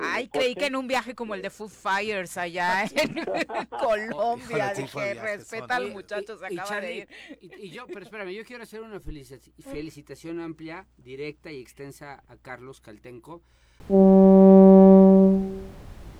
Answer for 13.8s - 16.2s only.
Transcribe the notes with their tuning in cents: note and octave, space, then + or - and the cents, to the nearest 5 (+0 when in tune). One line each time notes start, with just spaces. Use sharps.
G3 -35